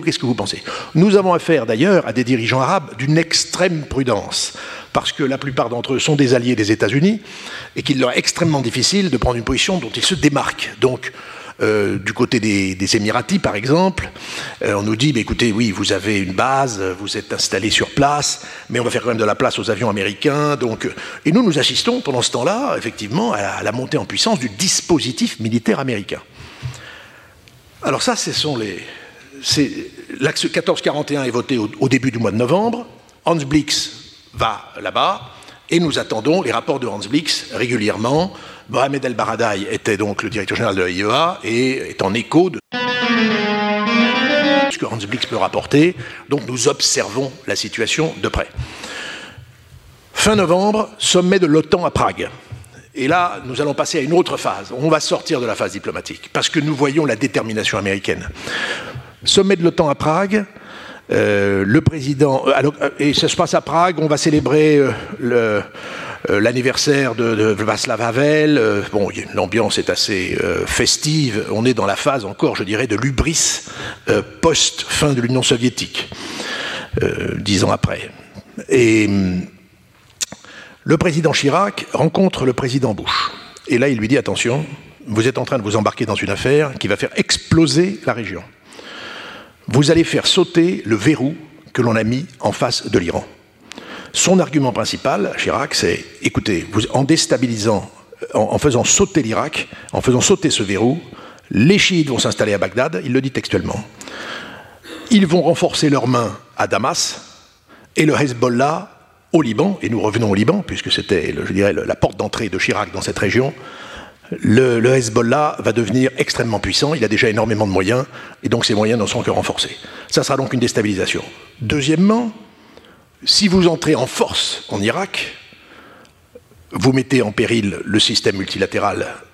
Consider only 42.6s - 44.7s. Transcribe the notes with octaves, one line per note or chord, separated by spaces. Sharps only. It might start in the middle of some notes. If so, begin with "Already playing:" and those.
B3
B3
A#3
A3
G#3
A#3
B3
C4
D4
C#4